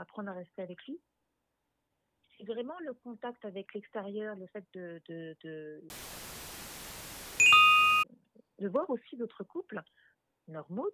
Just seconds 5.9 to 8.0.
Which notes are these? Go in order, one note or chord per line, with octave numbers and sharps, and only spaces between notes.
D#7
F7
D#6